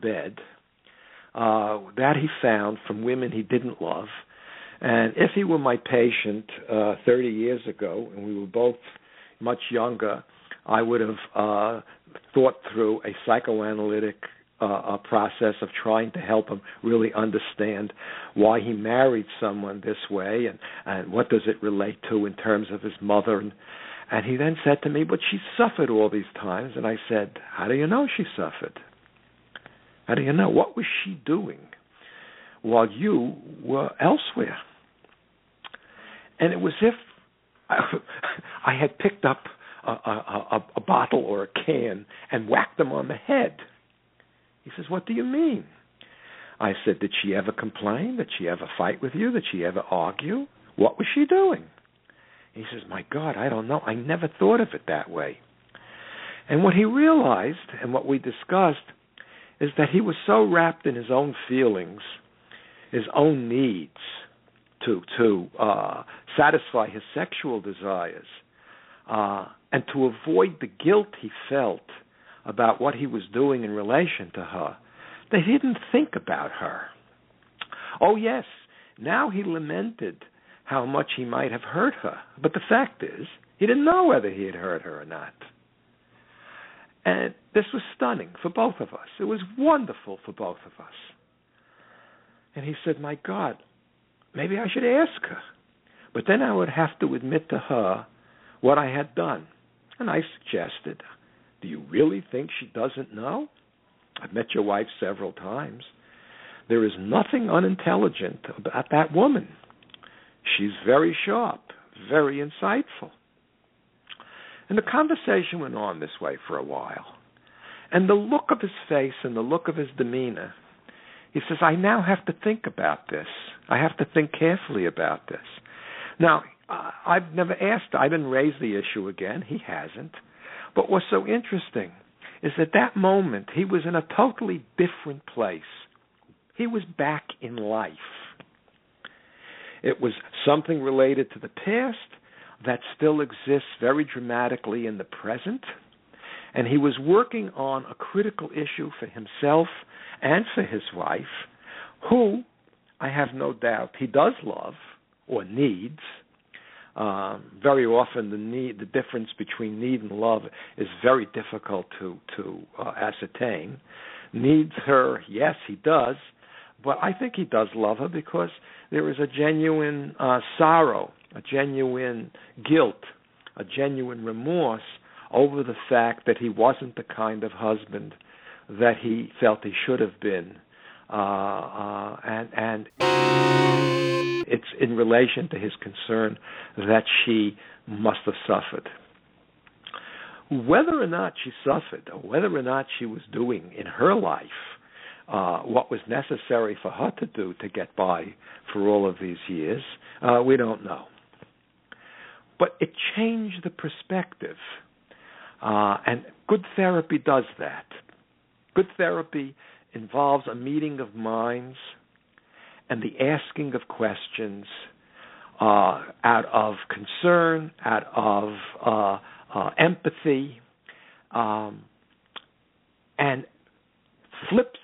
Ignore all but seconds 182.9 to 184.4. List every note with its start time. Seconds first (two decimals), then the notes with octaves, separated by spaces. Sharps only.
183.01 C#3 D#4 F4 F#4 C5 G#5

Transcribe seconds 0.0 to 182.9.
bed. Uh, that he found from women he didn't love. And if he were my patient uh, 30 years ago, and we were both much younger, I would have uh, thought through a psychoanalytic uh, process of trying to help him really understand why he married someone this way and, and what does it relate to in terms of his mother. And, and he then said to me, but she suffered all these times. And I said, how do you know she suffered? How do you know? What was she doing while you were elsewhere? And it was if I, had picked up a, a, a, a bottle or a can and whacked them on the head. He says, what do you mean? I said, did she ever complain? Did she ever fight with you? Did she ever argue? What was she doing? He says, my God, I don't know. I never thought of it that way. And what he realized and what we discussed is that he was so wrapped in his own feelings, his own needs to, to uh, satisfy his sexual desires, uh, and to avoid the guilt he felt about what he was doing in relation to her, that he didn't think about her. Oh yes, now he lamented how much he might have hurt her. But the fact is, he didn't know whether he had hurt her or not. And this was stunning for both of us. It was wonderful for both of us. And he said, my God, maybe I should ask her. But then I would have to admit to her what I had done. And I suggested, do you really think she doesn't know? I've met your wife several times. There is nothing unintelligent about that woman. She's very sharp, very insightful. And the conversation went on this way for a while. And the look of his face and the look of his demeanor, he says, I now have to think about this. I have to think carefully about this. Now, I've never asked, I didn't raise the issue again. He hasn't. But what's so interesting is that that moment he was in a totally different place. He was back in life. It was something related to the past that still exists very dramatically in the present. And he was working on a critical issue for himself and for his wife, who, I have no doubt, he does love or needs. Um, very often, the need, the difference between need and love is very difficult to to uh, ascertain. Needs her, yes, he does, but I think he does love her because there is a genuine uh, sorrow, a genuine guilt, a genuine remorse over the fact that he wasn't the kind of husband that he felt he should have been. Uh, uh, and, and